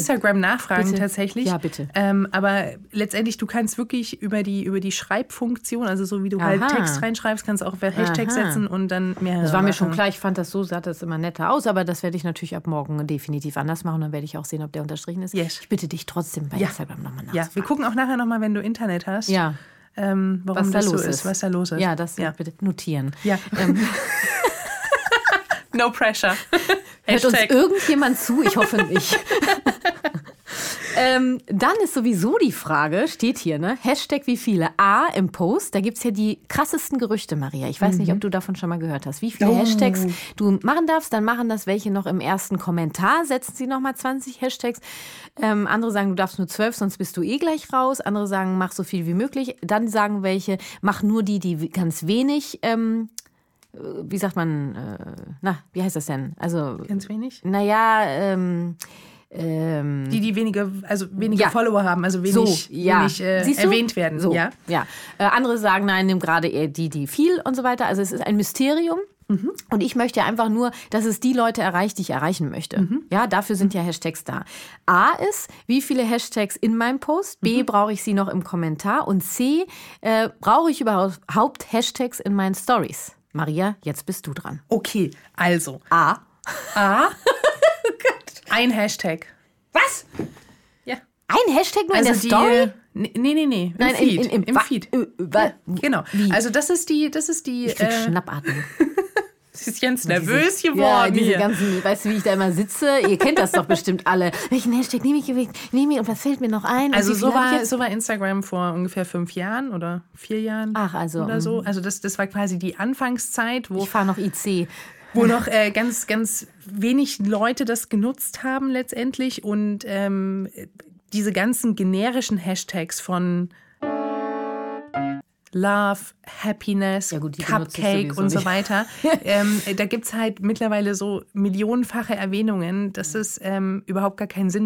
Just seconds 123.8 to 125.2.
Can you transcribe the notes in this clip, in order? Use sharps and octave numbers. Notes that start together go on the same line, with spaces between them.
A3 C#4 D4
C#3 F5